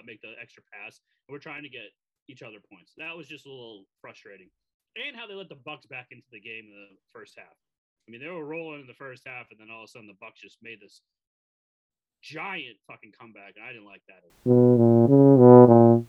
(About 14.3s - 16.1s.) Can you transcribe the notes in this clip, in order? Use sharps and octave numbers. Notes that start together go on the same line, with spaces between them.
B2
A#2
C#3
B2
A#2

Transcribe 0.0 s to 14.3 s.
make the extra pass, and we're trying to get each other points. That was just a little frustrating, and how they let the Bucks back into the game in the first half. I mean, they were rolling in the first half, and then all of a sudden the Bucks just made this giant fucking comeback, and I didn't like that at